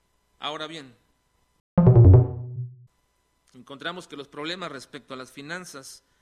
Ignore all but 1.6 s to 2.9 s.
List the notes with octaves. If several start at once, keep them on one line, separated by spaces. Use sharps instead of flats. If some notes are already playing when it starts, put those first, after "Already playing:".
F3
B2
A#2
F#2
B2